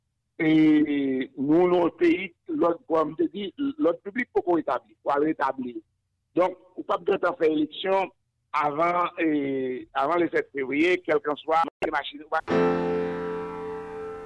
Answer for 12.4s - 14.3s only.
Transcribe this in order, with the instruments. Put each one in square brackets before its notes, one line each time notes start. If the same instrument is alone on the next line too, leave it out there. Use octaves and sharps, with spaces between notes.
[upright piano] F2 D3 F3 A3 C4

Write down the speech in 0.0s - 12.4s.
et nous, notre pays, l'autre, comme je dis, l'autre public pour qu'on établit, pour rétablir. Donc, on pas besoin de faire élection avant, et, avant le 7 février, quel qu'en soit, les machines,